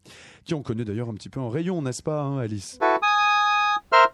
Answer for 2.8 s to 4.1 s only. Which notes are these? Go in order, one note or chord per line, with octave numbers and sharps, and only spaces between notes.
E4 F#4 A4 B4
G#5 D#6
A#4 C5 E5 C6 F6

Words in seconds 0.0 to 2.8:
qui on connaît d'ailleurs un petit peu en rayon, n'est-ce pas, hein, Alice?